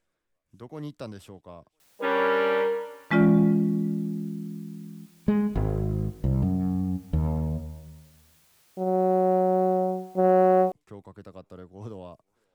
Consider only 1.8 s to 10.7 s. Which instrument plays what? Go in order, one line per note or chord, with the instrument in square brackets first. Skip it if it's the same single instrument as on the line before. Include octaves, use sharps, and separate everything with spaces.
[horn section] G3 C#4 D4 [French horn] A#4
[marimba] E3 G#3 C#4 F4 D5
[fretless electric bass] G#3
G#1
C2
F#2
D#2
[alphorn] F#3
F#3